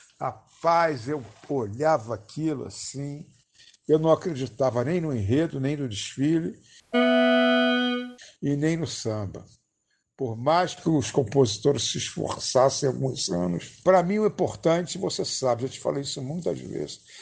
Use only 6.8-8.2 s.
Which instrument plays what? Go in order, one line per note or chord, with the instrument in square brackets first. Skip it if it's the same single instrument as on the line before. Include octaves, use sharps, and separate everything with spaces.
[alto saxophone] B3 [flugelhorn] E5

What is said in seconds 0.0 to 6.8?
Rapaz, eu olhava aquilo assim, eu não acreditava nem no enredo, nem no desfile